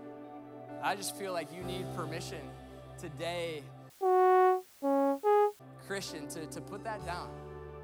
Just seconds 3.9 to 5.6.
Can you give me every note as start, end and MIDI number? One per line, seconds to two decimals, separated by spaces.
4.03 4.56 66
4.84 5.13 61
5.24 5.46 68